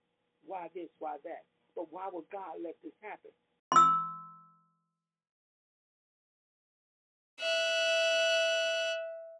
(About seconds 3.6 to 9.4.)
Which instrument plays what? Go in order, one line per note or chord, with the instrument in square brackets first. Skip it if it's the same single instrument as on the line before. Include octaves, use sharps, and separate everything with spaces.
[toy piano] C6 E6
[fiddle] E5 F#6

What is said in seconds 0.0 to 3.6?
why this, why that. But why would God let this happen?